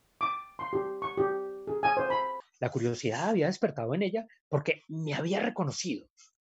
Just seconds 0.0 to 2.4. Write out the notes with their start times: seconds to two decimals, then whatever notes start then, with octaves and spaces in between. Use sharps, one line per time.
0.21 D6
0.59 C6
0.73 G4
1.02 C#6
1.17 G4
1.67 G#4
1.83 G#5
1.97 C5
2.10 B5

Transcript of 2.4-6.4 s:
la curiosidad había despertado en ella porque me había reconocido.